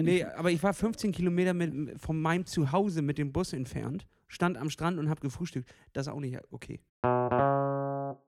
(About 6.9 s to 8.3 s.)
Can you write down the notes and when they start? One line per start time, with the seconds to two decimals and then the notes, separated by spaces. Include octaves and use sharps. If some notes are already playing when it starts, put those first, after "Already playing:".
7.04 B2
7.31 B2
7.39 C#3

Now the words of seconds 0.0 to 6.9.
Nee, aber ich war 15 Kilometer mit, von meinem Zuhause mit dem Bus entfernt, stand am Strand und habe gefrühstückt. Das ist auch nicht okay.